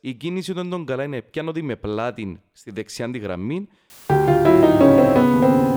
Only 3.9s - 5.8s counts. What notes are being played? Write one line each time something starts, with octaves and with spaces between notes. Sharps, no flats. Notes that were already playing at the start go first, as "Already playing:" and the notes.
D2 G4
D2 F4
F#3 E4
F#3 D#4
C#3 C#4
C#3 C4
C#3 B3
D#2
C4
C#3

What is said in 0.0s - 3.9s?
Η κίνηση του τον καλά είναι πιάνω τη με πλάτη στη δεξιά τη γραμμή